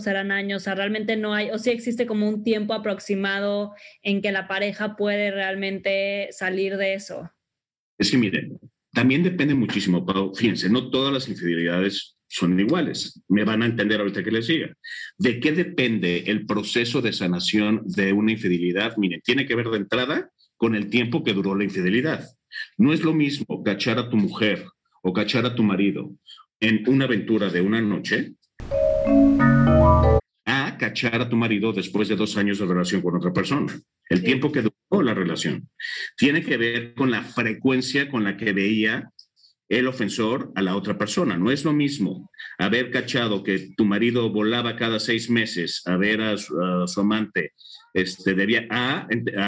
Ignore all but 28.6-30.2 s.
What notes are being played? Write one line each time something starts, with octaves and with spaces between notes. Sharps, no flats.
C#5 D#5
A3 C#4 E5
C#3 A#3 D#6 F#6 A6 A#6
D#2 A#2 E4 D#5
A5 B5 D6
A4 B4 C#5 G5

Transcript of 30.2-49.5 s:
a cachar a tu marido después de dos años de relación con otra persona. El tiempo que duró la relación. Tiene que ver con la frecuencia con la que veía el ofensor a la otra persona. No es lo mismo haber cachado que tu marido volaba cada seis meses a ver a su, amante, este, debía a,